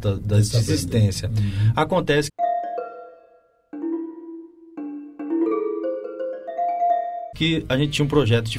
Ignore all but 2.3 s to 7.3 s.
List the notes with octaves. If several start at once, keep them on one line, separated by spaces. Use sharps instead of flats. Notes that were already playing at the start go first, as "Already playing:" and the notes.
F5
E5
D5
B4
D4
E4
F4
D4
D4
E4
F4 A4
G#4
C5
B4
C5
D5
E5
F5
G#5
F5
E5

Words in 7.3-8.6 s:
que a gente tinha um projeto de